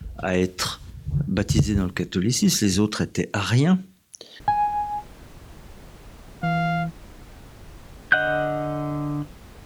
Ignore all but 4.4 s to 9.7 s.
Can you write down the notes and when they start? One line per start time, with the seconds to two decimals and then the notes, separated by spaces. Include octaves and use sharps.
4.48 G#5
6.43 E3 F5
8.12 D3 D#5 F#5 F#6 G6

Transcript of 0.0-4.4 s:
à être baptisé dans le catholicisme, les autres étaient ariens.